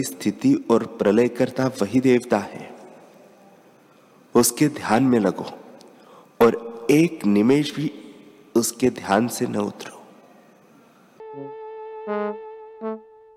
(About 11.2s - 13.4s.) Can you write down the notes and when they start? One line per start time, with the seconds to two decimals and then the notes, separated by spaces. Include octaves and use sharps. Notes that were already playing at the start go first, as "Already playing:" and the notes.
Already playing: A4
11.34 C#3
12.07 G#3
12.82 A3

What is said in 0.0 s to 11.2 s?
स्थिति और प्रलय करता वही देवता है। उसके ध्यान में लगो और एक निमेश भी उसके ध्यान से न उतरो।